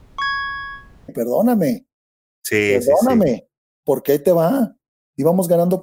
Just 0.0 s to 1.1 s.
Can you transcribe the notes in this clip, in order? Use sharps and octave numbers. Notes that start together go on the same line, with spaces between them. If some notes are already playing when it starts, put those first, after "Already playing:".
C#6 G#6